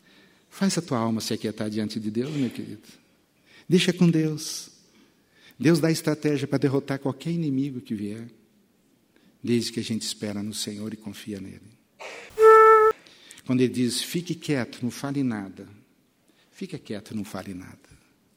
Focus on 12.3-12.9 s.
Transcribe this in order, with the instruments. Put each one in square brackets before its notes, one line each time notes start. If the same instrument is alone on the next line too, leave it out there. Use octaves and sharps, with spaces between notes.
[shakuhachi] A4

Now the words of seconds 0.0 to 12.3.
Faz a tua alma se aquietar diante de Deus, meu querido. Deixa com Deus. Deus dá estratégia para derrotar qualquer inimigo que vier, desde que a gente espera no Senhor e confia nele.